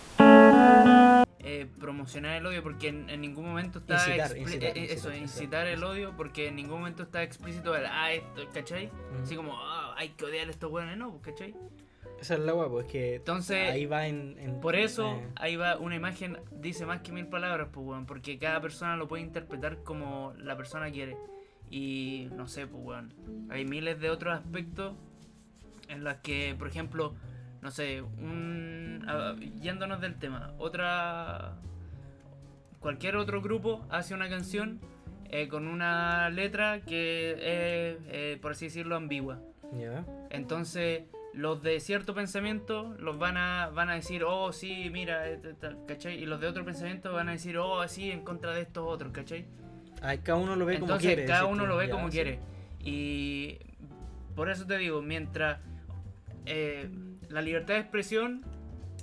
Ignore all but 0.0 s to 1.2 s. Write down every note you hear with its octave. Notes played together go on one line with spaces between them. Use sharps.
A3 C#4
B3
B3